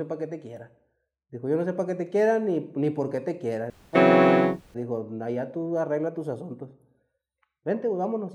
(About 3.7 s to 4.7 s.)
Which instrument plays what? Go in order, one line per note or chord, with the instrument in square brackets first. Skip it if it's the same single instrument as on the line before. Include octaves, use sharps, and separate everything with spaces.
[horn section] C#3 E3 F#3 C4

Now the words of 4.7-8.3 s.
Dijo, allá tú arregla tus asuntos. Vente, güey, vámonos.